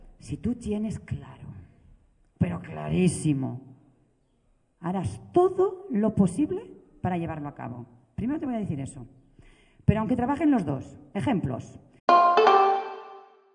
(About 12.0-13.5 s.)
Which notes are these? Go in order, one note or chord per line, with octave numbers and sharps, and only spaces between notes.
F4
A4
G4